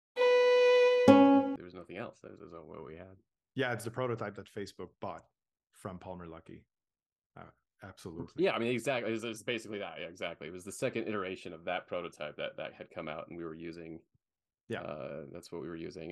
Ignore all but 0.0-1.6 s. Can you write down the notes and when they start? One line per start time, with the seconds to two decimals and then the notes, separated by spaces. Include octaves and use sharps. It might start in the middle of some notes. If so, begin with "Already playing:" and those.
0.17 B4
1.08 C#4